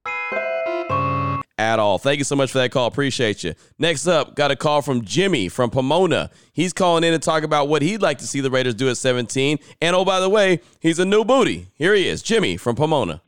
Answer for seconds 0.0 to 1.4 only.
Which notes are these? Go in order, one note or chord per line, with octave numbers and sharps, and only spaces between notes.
B4 G#5 E6 C7 D#7
C5 E5 F#5
E4 F4
G2 C#3 C5 C#6 E7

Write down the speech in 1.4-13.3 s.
at all. Thank you so much for that call. Appreciate you. Next up, got a call from Jimmy from Pomona. He's calling in to talk about what he'd like to see the Raiders do at 17. And oh, by the way, he's a new booty. Here he is, Jimmy from Pomona.